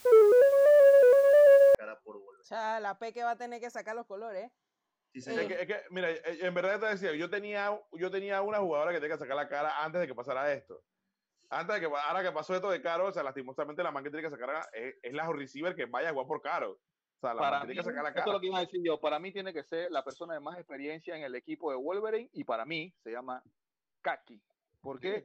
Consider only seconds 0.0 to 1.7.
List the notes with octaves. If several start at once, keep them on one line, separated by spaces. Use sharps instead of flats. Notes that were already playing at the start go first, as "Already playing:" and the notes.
B4
A4
G#4
B4
C#5
C#5
D5
C#5
C#5
B4
C#5
C#5
D5
C#5
C#5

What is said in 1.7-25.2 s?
cara por Wolverines. O sea, la P que va a tener que sacar los colores. Sí, sí. Es, que, es, que, mira, en verdad te decía, yo tenía, yo tenía una jugadora que tenía que sacar la cara antes de que pasara esto. Antes de que, ahora que pasó esto de Caro, o sea, lastimosamente la man que tiene que sacar es, es la receiver que vaya a jugar por Caro. O sea, la para tiene mí, que sacar la cara. Esto es lo que iba a decir yo. Para mí tiene que ser la persona de más experiencia en el equipo de Wolverine y para mí se llama Kaki. ¿Por qué?